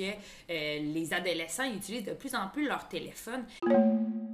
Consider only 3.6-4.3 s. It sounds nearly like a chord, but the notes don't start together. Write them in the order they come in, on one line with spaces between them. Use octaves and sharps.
F4 A#3 C#5 A3